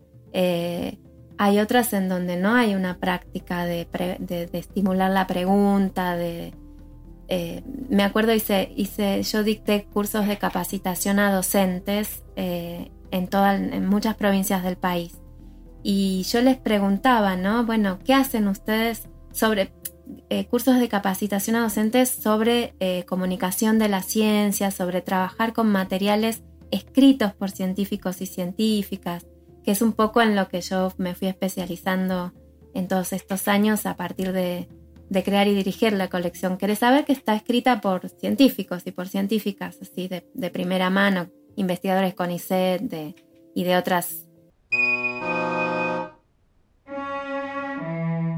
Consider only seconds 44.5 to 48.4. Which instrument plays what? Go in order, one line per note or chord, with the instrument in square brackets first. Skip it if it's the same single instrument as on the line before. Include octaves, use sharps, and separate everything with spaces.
[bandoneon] B2 [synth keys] D#7
[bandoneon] B2 F3 D#4
[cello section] C#4
E3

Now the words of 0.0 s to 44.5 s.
Eh, hay otras en donde no hay una práctica de, estimular la pregunta, de, me acuerdo hice, hice, yo dicté cursos de capacitación a docentes en, en muchas provincias del país y yo les preguntaba, ¿no? Bueno, ¿qué hacen ustedes sobre eh, cursos de capacitación a docentes sobre eh, comunicación de la ciencia, sobre trabajar con materiales escritos por científicos y científicas, que es un poco en lo que yo me fui especializando en todos estos años a partir de, crear y dirigir la colección. Querés saber que está escrita por científicos y por científicas, así de, primera mano, investigadores con ICET y de otras